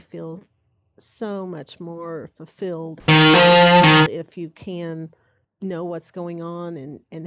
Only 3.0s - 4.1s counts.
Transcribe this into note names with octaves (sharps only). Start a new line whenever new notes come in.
D#3
F3
D#3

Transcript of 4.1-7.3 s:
if you can know what's going on and, and